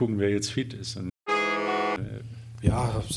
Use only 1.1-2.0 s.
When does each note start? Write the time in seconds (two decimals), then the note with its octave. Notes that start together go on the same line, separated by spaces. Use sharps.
1.27 G#2 E3 G#3 G#4
1.66 F#4